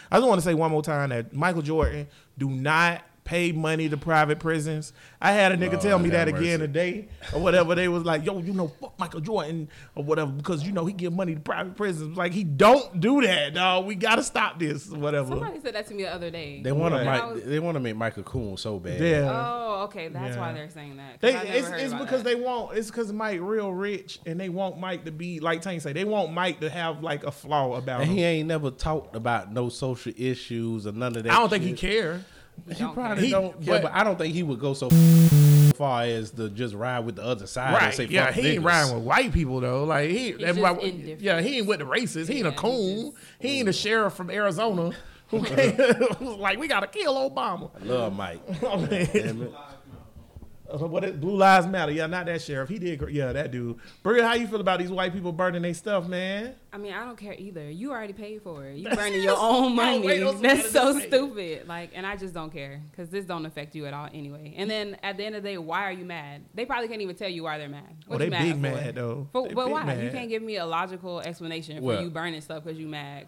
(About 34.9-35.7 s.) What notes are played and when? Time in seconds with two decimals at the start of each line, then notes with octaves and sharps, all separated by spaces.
34.91 E3
35.31 D3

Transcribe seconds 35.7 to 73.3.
far as to just ride with the other side and Right? say, Yeah, fuck he ain't riding with white people though. Like he, that just why- yeah, he ain't with the racists. He ain't Yeah, a he coon. just- He ain't a sheriff from Arizona who came, who's like we gotta kill Obama. Love Mike. I mean, Damn it. What is, Blue Lives Matter. Yeah, not that sheriff. He did. Yeah, that dude. Bria, how you feel about these white people burning their stuff, man? I mean, I don't care either. You already paid for it. You burning your own money. wait, That's so stupid. Like, and I just don't care because this don't affect you at all anyway. And then at the end of the day, why are you mad? They probably can't even tell you why they're mad. Oh, What they you big for? mad though. For, but big why? You can't give me a logical explanation for Well, you burning stuff because you mad.